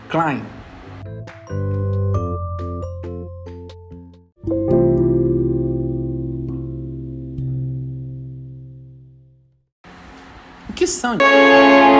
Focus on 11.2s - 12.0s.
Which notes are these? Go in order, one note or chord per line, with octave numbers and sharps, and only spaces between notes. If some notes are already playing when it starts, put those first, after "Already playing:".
Already playing: A3 C#4 F4 G#4 C#5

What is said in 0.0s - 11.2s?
Klein. Que são